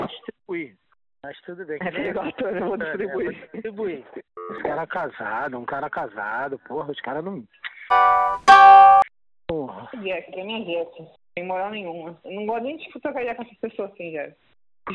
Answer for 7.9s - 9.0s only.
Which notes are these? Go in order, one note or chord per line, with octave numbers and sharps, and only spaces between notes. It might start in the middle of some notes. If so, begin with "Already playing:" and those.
Already playing: G4 B4 D5 F#5
G4 C#5 G5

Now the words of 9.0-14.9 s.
Porra. Mim é Jack. Sem moral nenhuma. Eu não gosto nem de trocar ideia com essas pessoas assim, Jack.